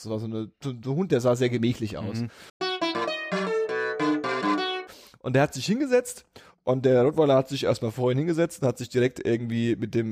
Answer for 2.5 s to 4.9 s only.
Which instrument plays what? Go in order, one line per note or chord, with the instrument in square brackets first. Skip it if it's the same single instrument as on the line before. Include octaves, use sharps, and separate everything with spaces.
[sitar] F#4
E4
A2
D#5
F#3
A4
B2
D3
B2
G2
F#4